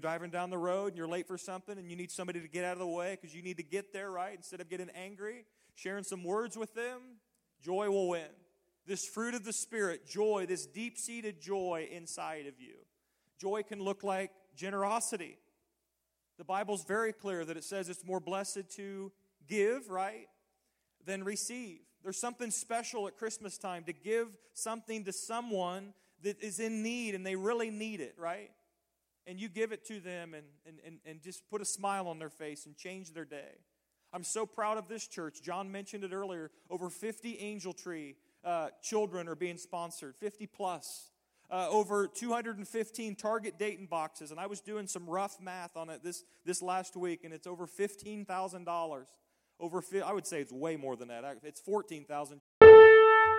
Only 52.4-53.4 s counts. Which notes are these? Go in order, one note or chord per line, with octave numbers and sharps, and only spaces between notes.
A4